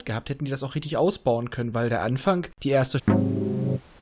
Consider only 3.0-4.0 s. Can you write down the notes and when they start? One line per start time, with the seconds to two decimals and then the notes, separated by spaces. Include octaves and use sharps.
3.08 G#2 C3 F#3